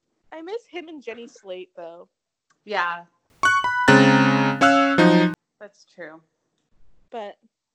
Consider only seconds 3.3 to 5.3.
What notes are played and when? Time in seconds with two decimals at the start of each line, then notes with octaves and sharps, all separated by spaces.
3.43 C#6 F#6
3.64 B5
3.88 C#3 G#3 C4 A#5 F#6 A6
4.61 C#4 C#5 F5 E6 F#6
4.98 F3 F#3 D#4